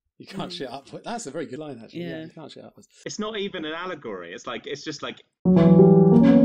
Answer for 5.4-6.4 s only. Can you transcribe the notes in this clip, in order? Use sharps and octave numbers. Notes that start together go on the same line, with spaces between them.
F#3
E3
F#3
G3
A#3
C#4
B3